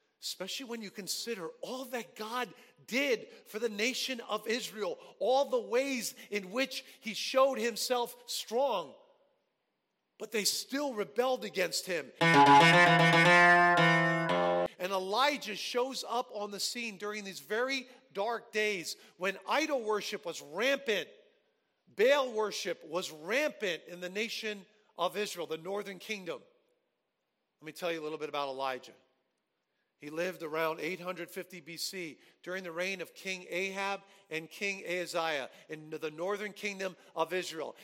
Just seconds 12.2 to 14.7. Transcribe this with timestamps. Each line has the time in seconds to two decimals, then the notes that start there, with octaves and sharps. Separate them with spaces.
12.21 E3
12.34 C#3
12.46 C#3
12.60 E3
12.73 F3
12.86 E3
12.99 E3
13.13 E3
13.25 F3
13.77 E3
14.29 F2